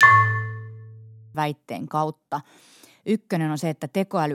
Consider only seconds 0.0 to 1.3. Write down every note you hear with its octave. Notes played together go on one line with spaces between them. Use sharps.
A2 A6